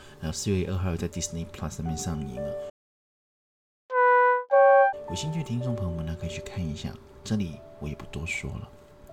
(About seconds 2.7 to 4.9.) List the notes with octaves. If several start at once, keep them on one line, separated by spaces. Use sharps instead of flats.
B4
C#5 G5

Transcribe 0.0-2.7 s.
然后四月二号在 Disney Plus 上面上映了。